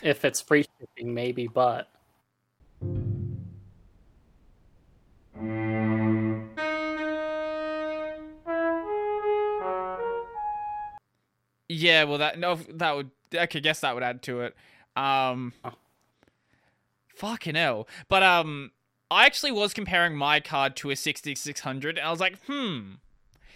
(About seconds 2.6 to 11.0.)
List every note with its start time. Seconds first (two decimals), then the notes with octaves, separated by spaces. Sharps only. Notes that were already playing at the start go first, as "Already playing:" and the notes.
2.81 G2 C3 F3
2.95 C2 G#2
3.15 F2
5.35 A2
6.57 D#4
6.97 D#4
8.47 E4
8.84 G#4
9.21 G#4
9.60 F#3
9.97 A#4
10.35 G#5